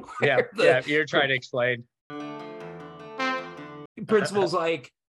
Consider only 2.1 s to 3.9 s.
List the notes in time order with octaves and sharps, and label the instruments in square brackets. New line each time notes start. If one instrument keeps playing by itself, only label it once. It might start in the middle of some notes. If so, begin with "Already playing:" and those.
Already playing: [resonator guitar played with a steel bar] D3
A3
F3
E2
D3
A3
[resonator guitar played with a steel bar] F3 [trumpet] C4
[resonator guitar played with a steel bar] E2
D3